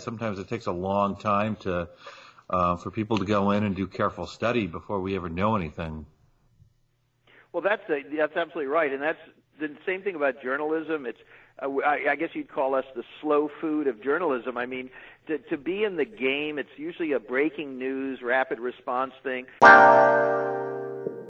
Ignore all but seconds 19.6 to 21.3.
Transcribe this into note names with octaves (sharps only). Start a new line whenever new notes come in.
C3 A#3 D4 G4 G5 A5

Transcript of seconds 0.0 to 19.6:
Sometimes it takes a long time to uh, for people to go in and do careful study before we ever know anything. Well, that's a, that's absolutely right, and that's the same thing about journalism. It's uh, I, I guess you'd call us the slow food of journalism. I mean, to, to be in the game, it's usually a breaking news, rapid response thing.